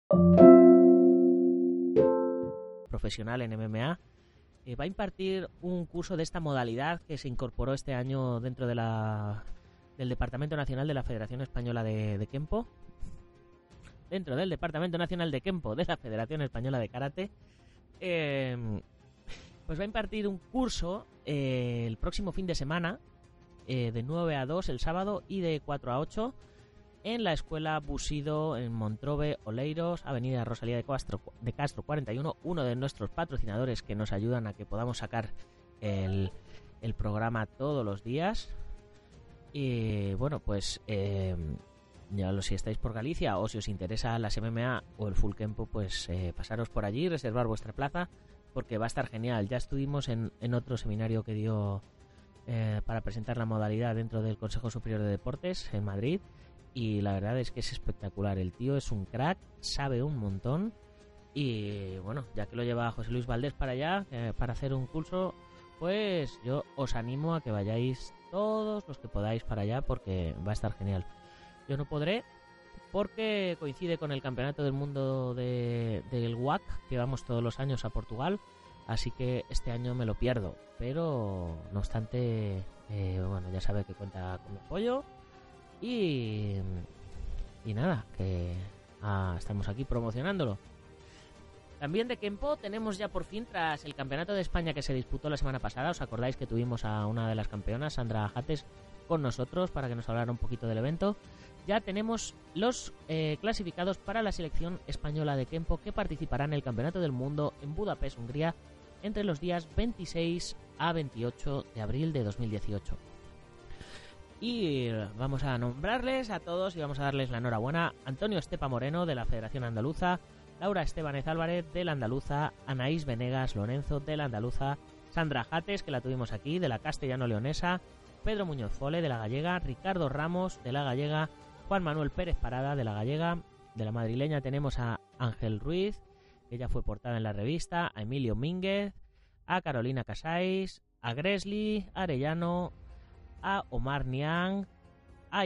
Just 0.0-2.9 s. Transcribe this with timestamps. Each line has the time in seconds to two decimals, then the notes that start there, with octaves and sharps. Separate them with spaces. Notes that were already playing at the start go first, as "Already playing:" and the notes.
0.11 F2 F3 D5
0.38 F#3 C4 F4 C5 E5
1.96 A4 C5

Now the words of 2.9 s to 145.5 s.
profesional en MMA. Eh, va a impartir un curso de esta modalidad que se incorporó este año dentro de la, del Departamento Nacional de la Federación Española de, Kempo. Dentro del Departamento Nacional de Kempo de la Federación Española de Karate. pues va a impartir un curso el próximo fin de semana eh, de 9 a 2 el sábado y de 4 a 8 en la Escuela Busido en Montrove, Oleiros, Avenida Rosalía de Castro, de Castro 41, uno de nuestros patrocinadores que nos ayudan a que podamos sacar el, el programa todos los días. Y bueno, pues eh, ya lo si estáis por Galicia o si os interesa las MMA o el Full Campo, pues eh, pasaros por allí, reservar vuestra plaza, porque va a estar genial. Ya estuvimos en, en otro seminario que dio eh, para presentar la modalidad dentro del Consejo Superior de Deportes en Madrid y la verdad es que es espectacular. El tío es un crack, sabe un montón y bueno, ya que lo lleva José Luis Valdés para allá, eh, para hacer un curso, pues yo os animo a que vayáis todos los que podáis para allá porque va a estar genial. Yo no podré porque coincide con el Campeonato del Mundo de, del WAC que vamos todos los años a Portugal Así que este año me lo pierdo. Pero no obstante, eh, bueno, ya sabe que cuenta con mi apoyo. Y, y nada, que ah, estamos aquí promocionándolo. También de Kempo tenemos ya por fin, tras el Campeonato de España que se disputó la semana pasada, os acordáis que tuvimos a una de las campeonas, Sandra Jates, con nosotros para que nos hablara un poquito del evento. Ya tenemos los eh, clasificados para la selección española de Kempo que participará en el Campeonato del Mundo en Budapest, Hungría, entre los días 26 a 28 de abril de 2018. Y vamos a nombrarles a todos y vamos a darles la enhorabuena. Antonio Estepa Moreno de la Federación Andaluza, Laura Estebanez Álvarez de la Andaluza, Anaís Venegas Lorenzo de la Andaluza, Sandra Jates, que la tuvimos aquí, de la Castellano Leonesa, Pedro Muñoz Fole de la Gallega, Ricardo Ramos de la Gallega, Juan Manuel Pérez Parada de la Gallega, de la madrileña tenemos a Ángel Ruiz, que ya fue portada en la revista, a Emilio Mínguez, a Carolina Casais, a Gresley Arellano, a Omar Niang, a